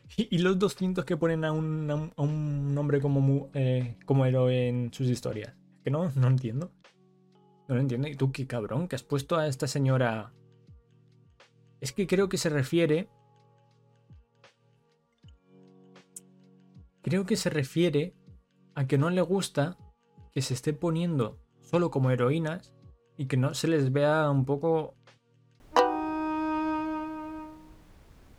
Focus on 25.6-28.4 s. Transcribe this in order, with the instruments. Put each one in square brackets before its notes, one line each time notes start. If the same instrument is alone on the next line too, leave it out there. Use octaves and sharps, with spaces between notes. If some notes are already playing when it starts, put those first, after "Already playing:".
[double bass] D#4 [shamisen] F#4 G4 B4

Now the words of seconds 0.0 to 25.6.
¿Y, los 200 que ponen a un, hombre como, eh, como héroe en sus historias? Que no, no entiendo. No lo entiendo. ¿Y tú qué cabrón? Que has puesto a esta señora... Es que creo que se refiere... Creo que se refiere a que no le gusta que se esté poniendo solo como heroínas y que no se les vea un poco